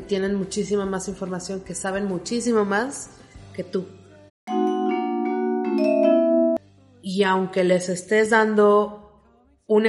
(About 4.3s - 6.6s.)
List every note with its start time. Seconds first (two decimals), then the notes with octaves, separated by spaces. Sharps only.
4.47 A3 C4 D#4 F#4 F#5
4.67 F#5
4.86 A#3 D4 F4
5.25 A#3 D4 F#4
5.65 A3 C#4 F4
5.78 D#5
5.84 E5
6.03 B3 E4 E5